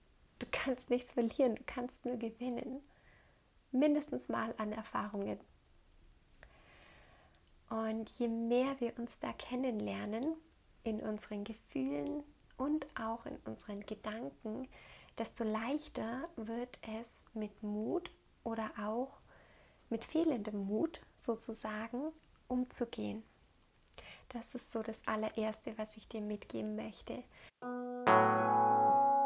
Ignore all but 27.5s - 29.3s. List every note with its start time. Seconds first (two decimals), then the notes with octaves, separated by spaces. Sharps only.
27.62 B3
28.07 A2 F#3
28.37 B4 G#5
28.70 C#4